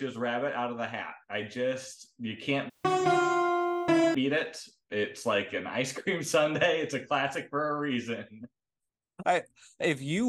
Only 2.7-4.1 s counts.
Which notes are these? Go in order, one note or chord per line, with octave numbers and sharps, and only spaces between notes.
F#4
F4
E4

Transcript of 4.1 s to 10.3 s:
beat it. It's like an ice cream sundae. It's a classic for a reason. I if you